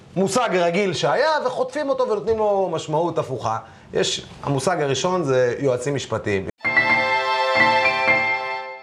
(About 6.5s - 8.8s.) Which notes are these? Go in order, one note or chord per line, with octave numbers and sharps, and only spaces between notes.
G4 C5 E5 A5 C7
B6
C7
C7
B6
D7
C7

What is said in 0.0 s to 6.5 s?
מושג רגיל שהיה וחוטפים אותו ונותנים לו משמעות הפוכה. יש, המושג הראשון זה יועצים משפטיים.